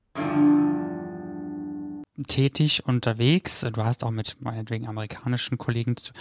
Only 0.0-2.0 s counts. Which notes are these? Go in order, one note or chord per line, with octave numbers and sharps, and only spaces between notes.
E2 G2 D3 F3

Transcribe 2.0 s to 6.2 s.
tätig unterwegs. Du hast auch mit meinetwegen amerikanischen Kollegen,